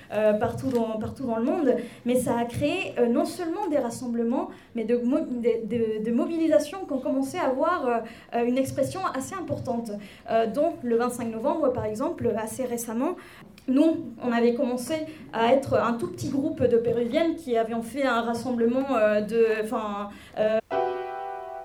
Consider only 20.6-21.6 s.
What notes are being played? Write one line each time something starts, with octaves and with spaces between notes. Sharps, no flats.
F#4 G4 B4 E5